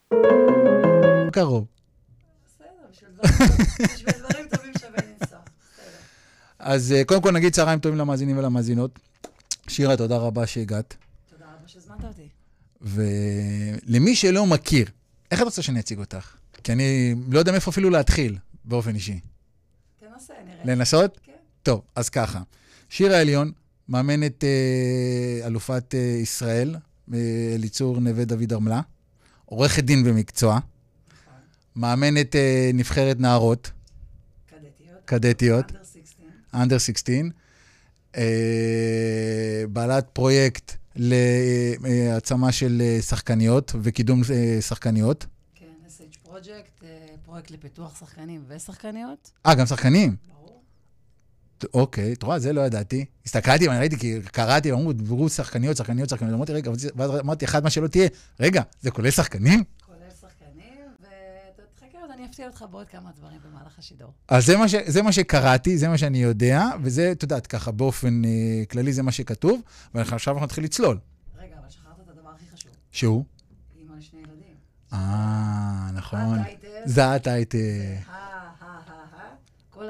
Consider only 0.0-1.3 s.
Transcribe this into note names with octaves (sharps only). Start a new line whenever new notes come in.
A3 A#4
C#5
B3 C5
C3 C5
G#3 C#5
E3 C5
E3 C#5